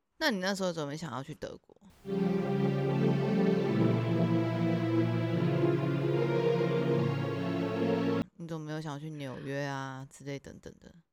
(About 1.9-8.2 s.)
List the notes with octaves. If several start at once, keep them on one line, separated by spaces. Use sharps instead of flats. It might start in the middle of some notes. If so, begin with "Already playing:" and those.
C#3 F3 G3 G4
A3 A4
G3 G4
A#2 E3 F3 E4
C#3 E3 F3 F4
A#3 A#4
A2 F3 C#4 C#5
A3 A4
A#3 A#4